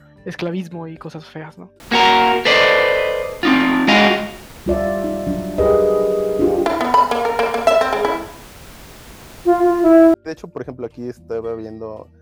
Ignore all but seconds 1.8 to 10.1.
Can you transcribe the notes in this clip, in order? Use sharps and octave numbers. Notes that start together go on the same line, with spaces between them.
A#3 F#4 A#4
A4 B4 C5 D5 D#5
C4 D#4 F4
G#3 F4 F#4 G#4 D#5 F5
G3 F4 D5 E5
D#4
F#3 D4
G4 G#4 A#4 B4 D#5
D4 F4 G4
E4
B3
B5
A#3
A#4
A#3
A#3
E5
C4
G#3
E4
F4
F4
E4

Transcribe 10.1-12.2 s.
De hecho, por ejemplo, aquí estaba viendo.